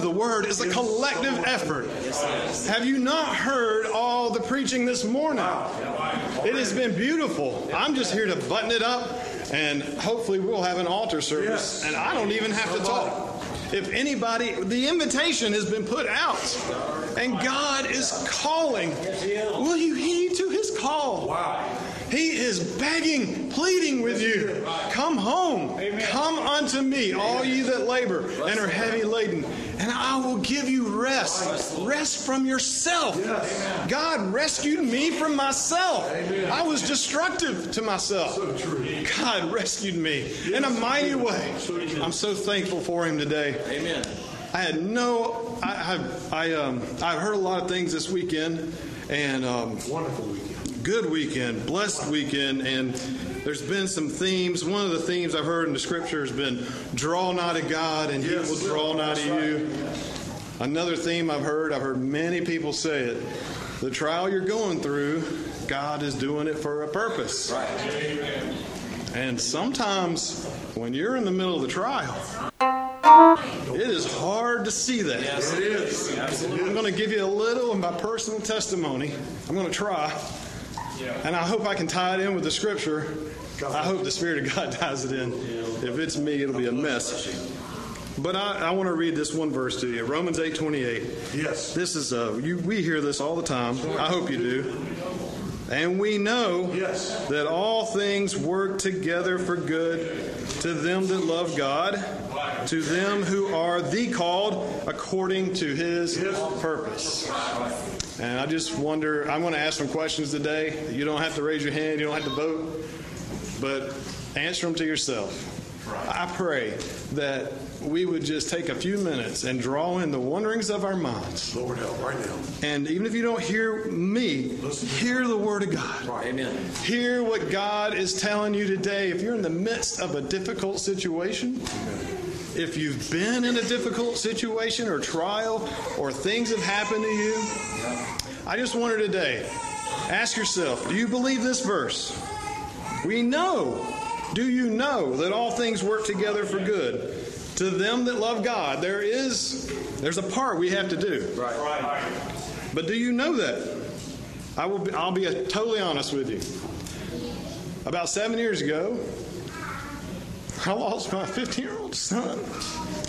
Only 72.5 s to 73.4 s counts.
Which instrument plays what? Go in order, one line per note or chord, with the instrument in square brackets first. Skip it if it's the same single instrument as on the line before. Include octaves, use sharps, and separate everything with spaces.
[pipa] C4
A#3 D#4 F4
[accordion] E4